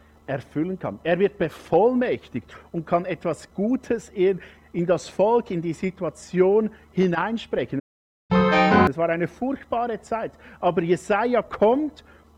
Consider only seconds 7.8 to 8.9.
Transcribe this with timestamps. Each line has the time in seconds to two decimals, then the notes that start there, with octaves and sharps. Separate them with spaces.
8.31 F#3 A4 C5 C6 D#6
8.52 D#4 G5
8.71 F#2 G#3 C5 F#6